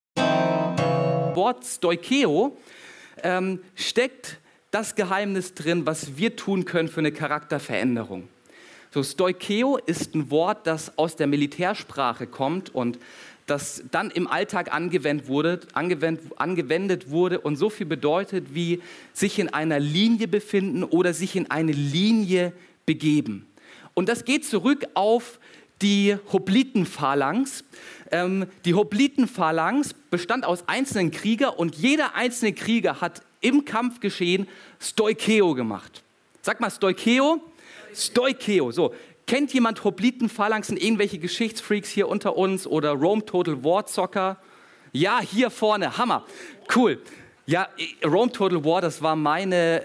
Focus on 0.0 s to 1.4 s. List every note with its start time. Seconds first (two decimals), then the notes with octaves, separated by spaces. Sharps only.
0.17 D#3 F3 C4 D#4 E4
0.77 F2 C#3 E3 C#5